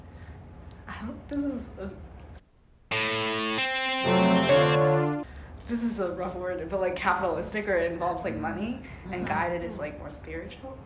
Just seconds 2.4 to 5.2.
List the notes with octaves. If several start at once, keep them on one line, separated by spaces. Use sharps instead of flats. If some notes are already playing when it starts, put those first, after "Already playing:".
A2
C4
F2 C3 F#3 A3
D3 D4 F4 C#5